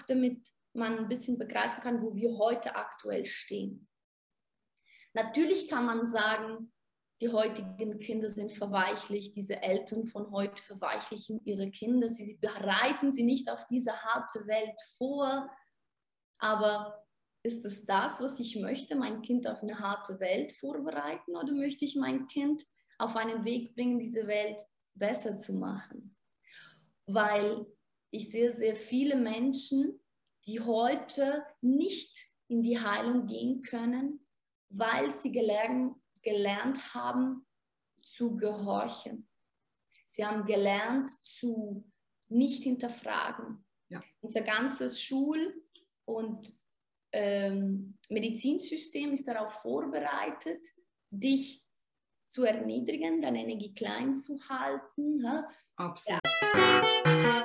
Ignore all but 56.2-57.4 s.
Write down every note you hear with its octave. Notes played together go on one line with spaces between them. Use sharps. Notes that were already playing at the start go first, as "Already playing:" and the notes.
E5
G#4
G2 B2 F#4
A4
D#3
A#3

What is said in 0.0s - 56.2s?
damit man ein bisschen begreifen kann, wo wir heute aktuell stehen. Natürlich kann man sagen, die heutigen Kinder sind verweichlicht, diese Eltern von heute verweichlichen ihre Kinder, sie bereiten sie nicht auf diese harte Welt vor, aber ist es das, was ich möchte, mein Kind auf eine harte Welt vorbereiten? Oder möchte ich mein Kind auf einen Weg bringen, diese Welt besser zu machen? Weil ich sehe sehr viele Menschen, die heute nicht in die Heilung gehen können, weil sie gelernt, gelernt haben zu gehorchen. Sie haben gelernt zu nicht hinterfragen. Ja. Unser ganzes Schul- und ähm, Medizinsystem ist darauf vorbereitet, dich zu erniedrigen, deine Energie klein zu halten. Der Absolut.